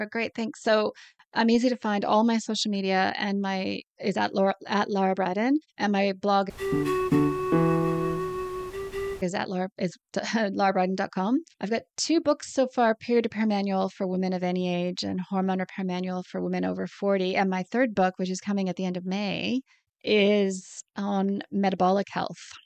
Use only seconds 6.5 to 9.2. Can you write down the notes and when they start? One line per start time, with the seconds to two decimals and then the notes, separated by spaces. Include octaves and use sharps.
6.59 G4
6.72 D3
6.85 F#4
7.11 D3 F#4
7.52 E3
8.72 G4
8.92 G4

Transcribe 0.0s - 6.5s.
Well, great. Thanks. So I'm easy to find. All my social media and my is at Laura at Lara Briden, and my blog